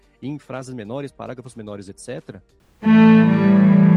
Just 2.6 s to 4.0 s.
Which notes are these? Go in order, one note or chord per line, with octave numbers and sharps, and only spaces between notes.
A2 E3 A3
G3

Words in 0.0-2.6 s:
em frases menores, parágrafos menores, etc.